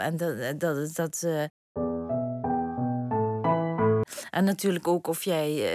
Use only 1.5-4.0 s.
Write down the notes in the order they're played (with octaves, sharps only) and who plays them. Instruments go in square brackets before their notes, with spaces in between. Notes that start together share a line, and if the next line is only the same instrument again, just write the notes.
[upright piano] E2 D5
B2 E5
E2 G5
B2
A2 A5
E3 B5
A2 B5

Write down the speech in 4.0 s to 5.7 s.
en natuurlijk ook of jij